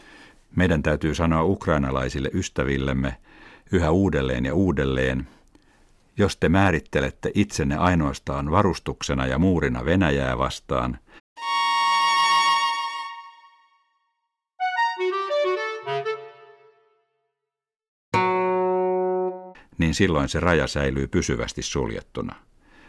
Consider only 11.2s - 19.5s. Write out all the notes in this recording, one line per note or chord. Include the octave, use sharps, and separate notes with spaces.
A#5 C#6
F#5
A#5
F#4
G4
D5
F#4
A4
C#3
A4
F#3